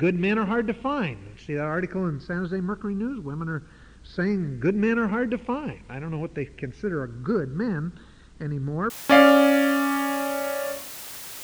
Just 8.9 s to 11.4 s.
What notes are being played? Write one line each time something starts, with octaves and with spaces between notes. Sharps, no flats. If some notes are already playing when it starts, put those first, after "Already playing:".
C#4 D5 F5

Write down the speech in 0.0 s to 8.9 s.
good men are hard to find. See that article in San Jose Mercury News? Women are saying good men are hard to find. I don't know what they consider a good man anymore,